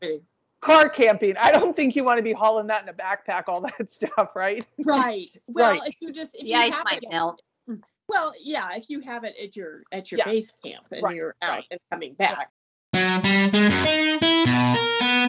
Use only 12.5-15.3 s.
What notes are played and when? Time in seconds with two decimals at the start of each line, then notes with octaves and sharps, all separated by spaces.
12.95 F#3
13.24 G3
13.53 G#3
13.70 F#2
13.84 D#4
14.22 E4
14.46 B2
14.74 A#4
15.00 B3